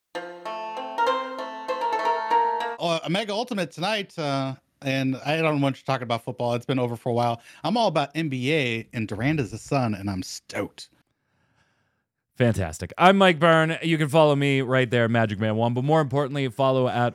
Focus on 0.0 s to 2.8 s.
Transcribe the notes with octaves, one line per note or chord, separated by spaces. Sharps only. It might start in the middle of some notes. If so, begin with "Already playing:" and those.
F3
A3
C4
A#4
C4 C5
A3
A3 C5
A#4
A4
A3
A#4
A#3 A#4
A#3